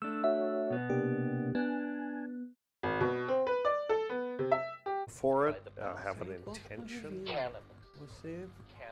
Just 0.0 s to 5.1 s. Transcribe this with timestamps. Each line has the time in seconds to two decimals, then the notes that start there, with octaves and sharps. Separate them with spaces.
0.02 A3 D4 E6
0.24 F#4 C#5 E5
0.70 B2 B3
0.90 C3 A#3 D4 G4
1.55 B3 D4 G#5
2.83 G#1
3.01 B2
3.28 C4
3.47 B4
3.65 D5
3.89 A4
4.09 B3
4.39 C3
4.52 E5
4.86 G4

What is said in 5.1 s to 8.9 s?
for it, uh, have an intention. Você,